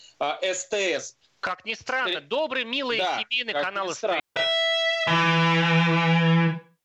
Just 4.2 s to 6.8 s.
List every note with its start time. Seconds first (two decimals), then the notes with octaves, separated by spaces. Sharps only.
4.37 E5
5.07 E3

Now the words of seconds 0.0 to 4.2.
э, СТС, как ни странно, добрый, милый да, семейный канал СТС